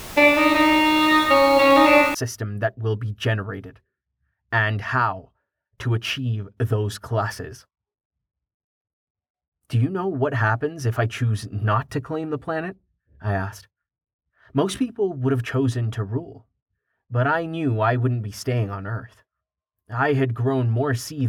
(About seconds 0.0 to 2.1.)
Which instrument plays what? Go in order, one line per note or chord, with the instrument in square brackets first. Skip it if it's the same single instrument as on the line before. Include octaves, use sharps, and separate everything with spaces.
[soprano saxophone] D4
D#4
D#4
C#4
C#4
D#4
D4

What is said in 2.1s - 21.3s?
system that will be generated, and how to achieve those classes. Do you know what happens if I choose not to claim the planet? I asked. Most people would have chosen to rule, but I knew I wouldn't be staying on Earth. I had grown more Sidhe